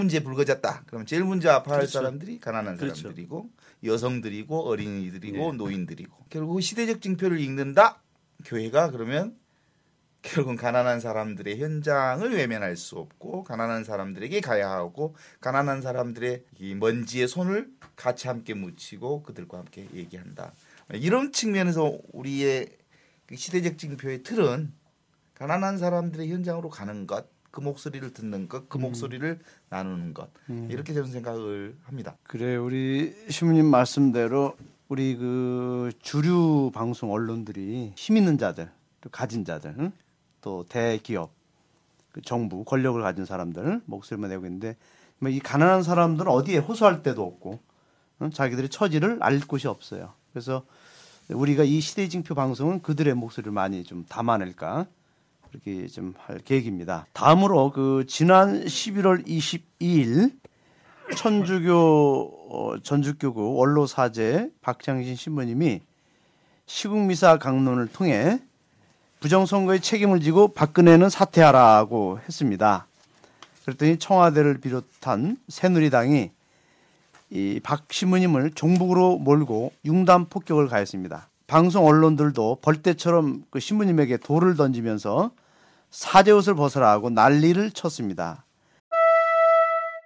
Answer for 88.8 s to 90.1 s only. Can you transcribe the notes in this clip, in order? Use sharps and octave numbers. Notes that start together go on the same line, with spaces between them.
E5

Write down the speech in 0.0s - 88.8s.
문제 불거졌다. 그러면 제일 먼저 아파할 그렇죠. 사람들이 가난한 그렇죠. 사람들이고 여성들이고 어린이들이고 네. 노인들이고 결국 시대적 징표를 읽는다. 교회가 그러면 결국은 가난한 사람들의 현장을 외면할 수 없고 가난한 사람들에게 가야 하고 가난한 사람들의 이 먼지의 손을 같이 함께 묻히고 그들과 함께 얘기한다. 이런 측면에서 우리의 그 시대적 징표의 틀은 가난한 사람들의 현장으로 가는 것, 그 목소리를 듣는 것, 그 목소리를 나누는 것 이렇게 저는 생각을 합니다. 그래 우리 시무님 말씀대로 우리 그 주류 방송 언론들이 힘 있는 자들, 또 가진 자들, 응? 또 대기업, 그 정부 권력을 가진 사람들 목소리만 내고 있는데 뭐이 가난한 사람들은 어디에 호소할 데도 없고 응? 자기들의 처지를 알 곳이 없어요. 그래서 우리가 이 시대징표 방송은 그들의 목소리를 많이 좀 담아낼까 그렇게 좀할 계획입니다. 다음으로 그 지난 11월 22일 천주교 어, 전주교구 원로 사제 박창신 신부님이 시국미사 강론을 통해 부정선거의 책임을 지고 박근혜는 사퇴하라고 했습니다. 그랬더니 청와대를 비롯한 새누리당이 이박 신부님을 종북으로 몰고 융단 폭격을 가했습니다. 방송 언론들도 벌떼처럼 그 신부님에게 돌을 던지면서 사제옷을 벗으라 하고 난리를 쳤습니다.